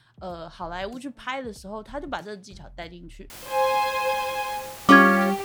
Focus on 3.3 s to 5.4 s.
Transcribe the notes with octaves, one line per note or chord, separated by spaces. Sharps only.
C5 G#5
G3 C#4 F4 G4 C#5 D6 G#6